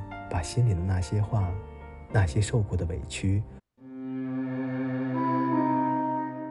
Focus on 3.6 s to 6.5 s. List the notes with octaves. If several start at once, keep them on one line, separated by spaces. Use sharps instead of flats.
C3
E4
D#4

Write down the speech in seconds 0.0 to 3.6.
把心里的那些话、那些受过的委屈，